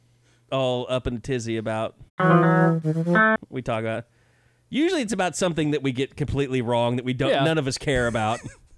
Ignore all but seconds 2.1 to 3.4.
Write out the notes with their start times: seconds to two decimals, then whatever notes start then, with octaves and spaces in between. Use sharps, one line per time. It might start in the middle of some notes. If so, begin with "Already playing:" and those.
2.20 E3 F#3
2.30 F3
2.43 F#3
2.83 D#3
2.94 E3
3.05 F3
3.15 A3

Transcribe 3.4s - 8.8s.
We talk about. Usually, it's about something that we get completely wrong that we don't. Yeah. None of us care about.